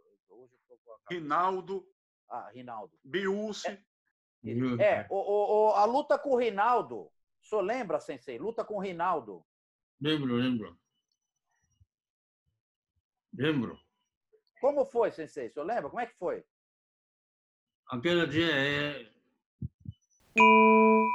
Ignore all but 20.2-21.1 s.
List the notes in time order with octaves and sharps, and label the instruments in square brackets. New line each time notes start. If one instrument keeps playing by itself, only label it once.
[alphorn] A3 [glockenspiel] B5 D7 D#7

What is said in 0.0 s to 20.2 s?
hoje eu tô com a Rinaldo, Ah, Rinaldo. Biúce, É, o, o- o- a luta com o Rinaldo. O senhor lembra, Sensei? Luta com o Rinaldo. Lembro, lembro. Lembro. Como foi, Sensei? O senhor lembra? Como é que foi? Aquele dia é.